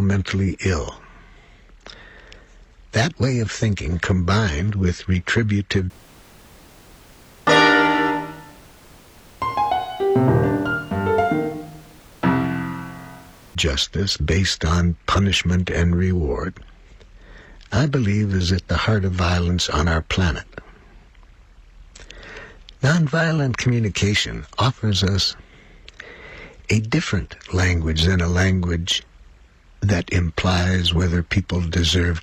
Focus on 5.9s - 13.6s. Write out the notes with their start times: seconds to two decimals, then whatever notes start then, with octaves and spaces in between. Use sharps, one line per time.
7.47 D#2 D4 A#4 D5
9.42 C6
9.57 G#5
9.71 F#5
10.00 G4
10.16 C3
10.28 D#1
10.43 D4
10.66 F6
10.91 G2
11.06 A4
11.18 F5
11.31 D#3
12.23 C2 F2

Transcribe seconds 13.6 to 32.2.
justice based on punishment and reward, I believe is at the heart of violence on our planet. Nonviolent communication offers us a different language than a language that implies whether people deserve